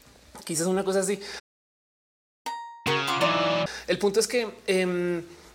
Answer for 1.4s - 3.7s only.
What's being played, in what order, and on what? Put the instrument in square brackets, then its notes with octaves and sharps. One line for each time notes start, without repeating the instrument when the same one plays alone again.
[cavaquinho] A#5
[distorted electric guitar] C#3 [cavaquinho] F#4 A#4 C#6
[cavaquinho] F4 F#5 D6
[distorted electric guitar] E3 F#3 [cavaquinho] D#4 F4 [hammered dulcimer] D5 E5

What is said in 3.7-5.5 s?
El punto es que eh,